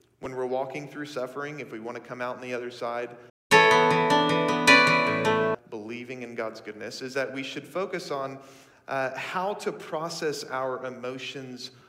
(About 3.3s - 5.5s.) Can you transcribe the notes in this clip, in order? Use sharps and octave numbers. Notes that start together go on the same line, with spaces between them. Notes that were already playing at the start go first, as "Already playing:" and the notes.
E3 A4 C#5
B3
E3
D4
E3
B3
C#4 B4 D5
E3
A2
A3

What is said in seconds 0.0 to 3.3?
when we're walking through suffering, if we want to come out on the other side